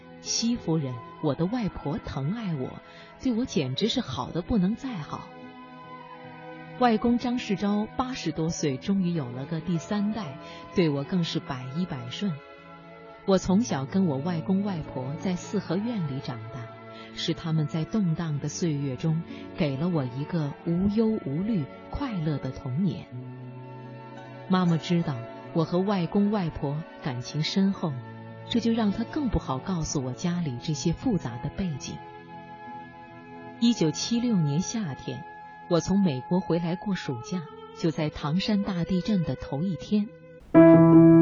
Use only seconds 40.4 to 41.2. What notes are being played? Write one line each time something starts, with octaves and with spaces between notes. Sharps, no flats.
E3 E4
E3
E3